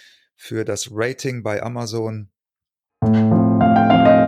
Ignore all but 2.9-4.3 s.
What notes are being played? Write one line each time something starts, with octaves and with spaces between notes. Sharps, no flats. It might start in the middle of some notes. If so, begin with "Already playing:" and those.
A2
F3 C4
A2 F5
G5
F3 C4 F5
D#5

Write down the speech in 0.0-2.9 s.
für das Rating bei Amazon.